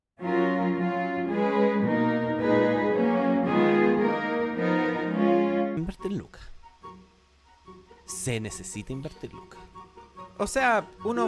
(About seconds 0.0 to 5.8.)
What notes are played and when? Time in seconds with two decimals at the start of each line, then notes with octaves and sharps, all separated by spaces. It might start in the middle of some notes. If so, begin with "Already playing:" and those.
0.20 F#3 C#4 F4 A#4
0.74 F#3 C#4 F4
1.29 G#3 C#4 G#4 B4
1.83 B2 A#3 D#4 A#4
2.38 A#2 G#3 D#4 G#4 B4
2.92 F#3 A#3 C#4
3.46 D#3 G#3 B3 F4 G#4
4.01 A#3 D#4 A#4
4.55 F3 B3 D#4 A#4
5.09 G#3 C#4 F4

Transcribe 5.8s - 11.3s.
invertir lucas. Se necesita invertir lucas. O sea, uno...